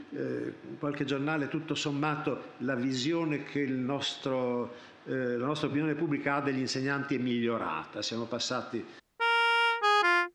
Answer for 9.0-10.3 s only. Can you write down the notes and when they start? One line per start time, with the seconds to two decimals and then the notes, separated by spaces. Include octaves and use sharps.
9.21 A#4
9.82 G#4
10.03 F4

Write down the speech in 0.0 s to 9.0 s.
eh, qualche giornale, tutto sommato la visione che nostro, eh, la nostra opinione pubblica ha degli insegnanti è migliorata. Siamo passati